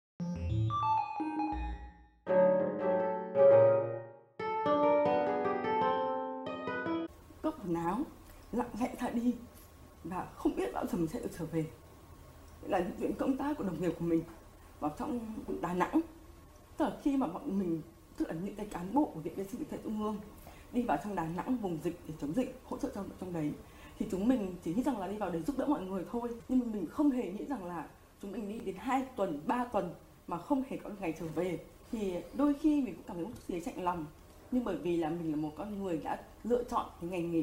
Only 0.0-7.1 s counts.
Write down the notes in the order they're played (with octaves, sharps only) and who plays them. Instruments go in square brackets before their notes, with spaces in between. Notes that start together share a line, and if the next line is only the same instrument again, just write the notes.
[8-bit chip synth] F3
E2
A2
D6
A5
G#5
D#4
G#5
A#1
[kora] D3 F#3 A3 D#4
G#2
F#3 A3 G4 E5
A4
C#3 C4 C#4 G4
A#2 C#4 A#4 D#5
A4
D4
A#4
B3
G#4
G4
A4
C4
D#5
B4
E4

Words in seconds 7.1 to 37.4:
cất quần áo, lặng lẽ ra đi và không biết bao giờ mình sẽ được trở về. Là những chuyện công tác của đồng nghiệp của mình vào trong Đà Nẵng. Tức là khi mà bọn mình, tức là những cái cán bộ của viện vệ sinh dịch tễ trung ương đi vào trong Đà Nẵng vùng dịch để chống dịch, hỗ trợ trong trong đấy, thì chúng mình chỉ nghĩ rằng là đi vào để giúp đỡ mọi người thôi. Nhưng mà mình không hề nghĩ rằng là chúng mình đi đến 2 tuần 3 tuần mà không hề có ngày trở về. Thì đôi khi mình cũng cảm thấy một chút gì chạnh lòng. Nhưng bởi vì là mình là một con người đã lựa chọn cái ngành nghề